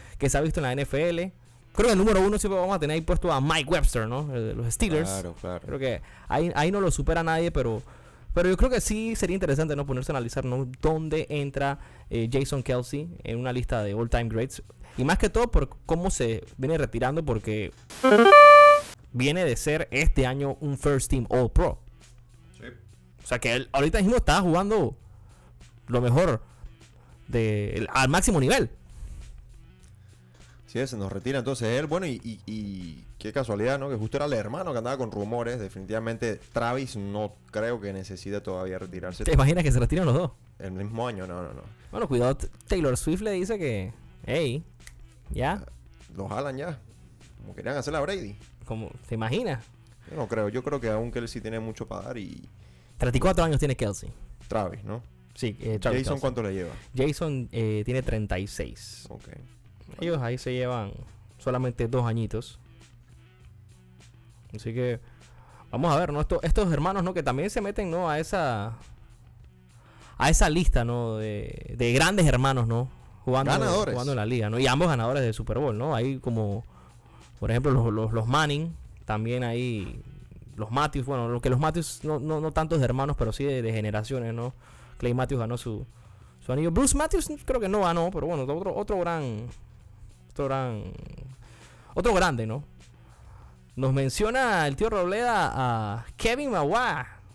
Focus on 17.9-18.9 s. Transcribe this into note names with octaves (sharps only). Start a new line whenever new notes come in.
C4
G#3
A#3
G4
D5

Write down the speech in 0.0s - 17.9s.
que se ha visto en la NFL. Creo que el número uno siempre vamos a tener ahí puesto a Mike Webster, ¿no? De los Steelers. Claro, claro. Creo que ahí, ahí no lo supera nadie, pero, pero yo creo que sí sería interesante, ¿no? Ponerse a analizar, ¿no? Dónde entra eh, Jason Kelsey en una lista de all-time greats. Y más que todo por cómo se viene retirando, porque